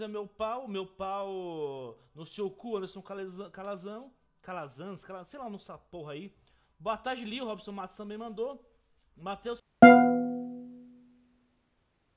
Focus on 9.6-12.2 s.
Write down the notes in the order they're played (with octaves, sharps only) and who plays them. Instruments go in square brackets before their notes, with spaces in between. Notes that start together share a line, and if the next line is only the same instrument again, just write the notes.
[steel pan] B3 F5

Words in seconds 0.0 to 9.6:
é meu pau, meu pau no seu cu, Anderson Calazão, Calazão, Calazans, sei lá, nessa porra aí. Boa tarde, Lio, Robson Matos também mandou. Matheus